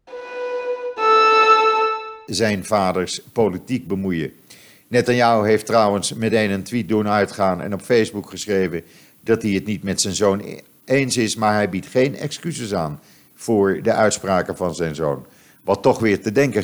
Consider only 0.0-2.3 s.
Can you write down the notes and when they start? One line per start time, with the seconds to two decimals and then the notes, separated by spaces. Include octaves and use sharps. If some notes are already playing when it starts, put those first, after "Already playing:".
0.12 B4
0.99 A4 E6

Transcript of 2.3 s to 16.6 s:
zijn vaders politiek bemoeien. Netanyahu heeft trouwens meteen een tweet doen uitgaan en op Facebook geschreven dat hij het niet met zijn zoon eens is, maar hij biedt geen excuses aan voor de uitspraken van zijn zoon. Wat toch weer te denken